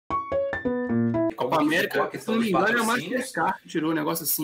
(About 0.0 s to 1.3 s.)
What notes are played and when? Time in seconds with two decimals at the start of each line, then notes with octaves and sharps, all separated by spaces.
0.10 C#6
0.32 C#5
0.53 A6
0.65 B3
0.89 A#2
1.14 E4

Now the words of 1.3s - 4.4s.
E como Copa América, a questão dos patrocínios. tirou um negócio assim.